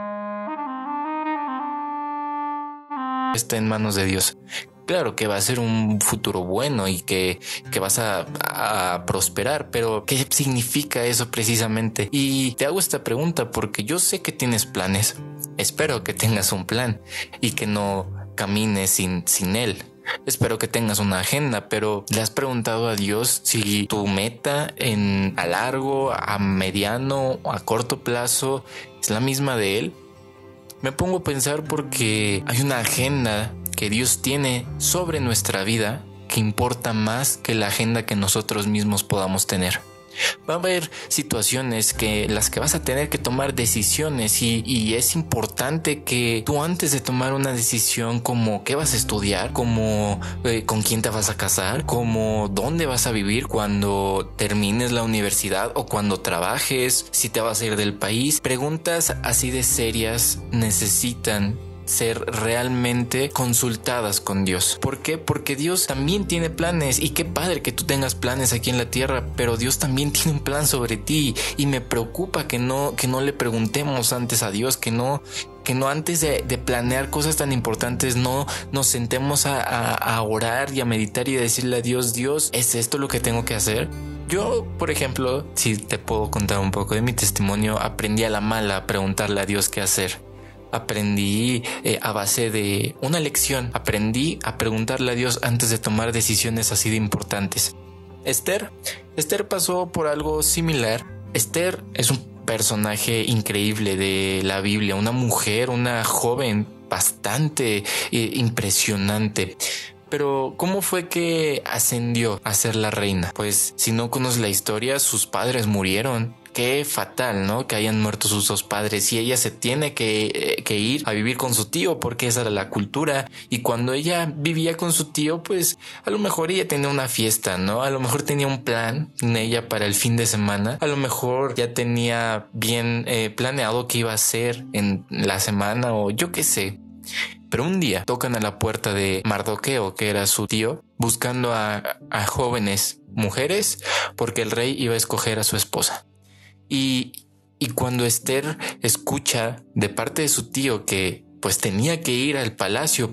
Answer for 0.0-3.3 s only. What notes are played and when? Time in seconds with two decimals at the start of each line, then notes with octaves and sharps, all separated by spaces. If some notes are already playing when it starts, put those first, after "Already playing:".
Already playing: G#3
0.48 D#4
0.57 D4
0.66 C4
0.86 D4
1.05 D#4
1.24 D#4
1.36 D4
1.47 C4
1.59 D4
2.90 D4
2.97 C4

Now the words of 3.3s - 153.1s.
esté en manos de Dios? Claro que va a ser un futuro bueno y que, que vas a, a, prosperar, pero ¿qué significa eso precisamente? Y te hago esta pregunta porque yo sé que tienes planes. Espero que tengas un plan y que no camines sin, sin él. Espero que tengas una agenda, pero le has preguntado a Dios si tu meta en a largo, a mediano, a corto plazo es la misma de él me pongo a pensar porque hay una agenda que Dios tiene sobre nuestra vida que importa más que la agenda que nosotros mismos podamos tener. Va a haber situaciones que las que vas a tener que tomar decisiones y, es importante que tú antes de tomar una decisión como qué vas a estudiar, como eh, con quién te vas a casar, como dónde vas a vivir cuando termines la universidad o cuando trabajes, si te vas a ir del país, preguntas así de serias necesitan ser realmente consultadas con Dios. ¿Por qué? Porque Dios también tiene planes y qué padre que tú tengas planes aquí en la tierra, pero Dios también tiene un plan sobre ti y me preocupa que no que no le preguntemos antes a Dios, que no que no antes de, planear cosas tan importantes no nos sentemos a, a, a, orar y a meditar y a decirle a Dios, Dios, ¿es esto lo que tengo que hacer? Yo, por ejemplo, si te puedo contar un poco de mi testimonio, aprendí a la mala a preguntarle a Dios qué hacer aprendí eh, a base de una lección, aprendí a preguntarle a Dios antes de tomar decisiones así de importantes. Esther, Esther pasó por algo similar. Esther es un personaje increíble de la Biblia, una mujer, una joven bastante eh, impresionante. Pero ¿cómo fue que ascendió a ser la reina? Pues si no conoces la historia, sus padres murieron qué fatal, ¿no? Que hayan muerto sus dos padres y ella se tiene que, eh, que, ir a vivir con su tío porque esa era la cultura. Y cuando ella vivía con su tío, pues a lo mejor ella tenía una fiesta, ¿no? A lo mejor tenía un plan en ella para el fin de semana. A lo mejor ya tenía bien eh, planeado qué iba a hacer en la semana o yo qué sé. Pero un día tocan a la puerta de Mardoqueo, que era su tío, buscando a jóvenes mujeres porque el rey iba a escoger a su esposa. Y, y cuando Esther escucha de parte de su tío que pues tenía que ir al palacio